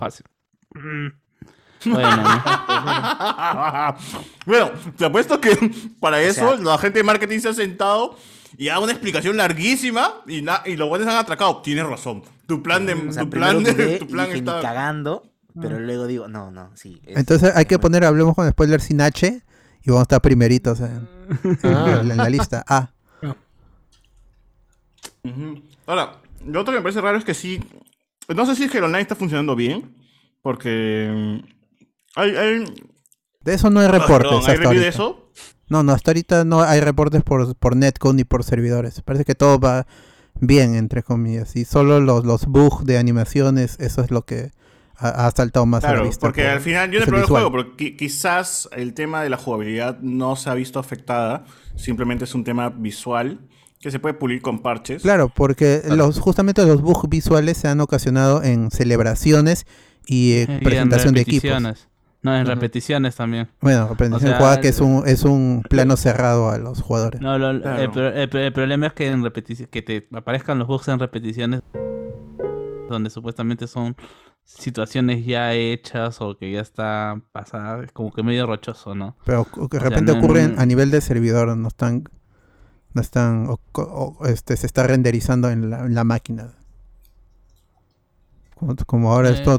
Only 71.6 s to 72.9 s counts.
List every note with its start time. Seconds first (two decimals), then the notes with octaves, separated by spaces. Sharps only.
71.74 D2 A#4 C5
72.09 D2
72.39 B4
72.43 D3 G#4 A#4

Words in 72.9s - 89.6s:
donde supuestamente son situaciones ya hechas o que ya está pasada, es como que medio rochoso, ¿no? Pero de O sea, repente no- ocurren no- a nivel de servidor, no están, no están, o- o- este, se está renderizando en la, en la máquina. Como, como ahora es Eh, todo,